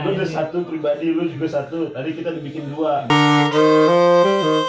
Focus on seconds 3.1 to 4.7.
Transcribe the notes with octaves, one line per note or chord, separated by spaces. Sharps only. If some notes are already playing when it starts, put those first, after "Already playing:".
Already playing: D3 A#4
D#3 C5
F3
G3
D#3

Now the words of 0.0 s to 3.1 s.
Lu udah satu pribadi, lu juga satu. Tadi kita udah bikin dua.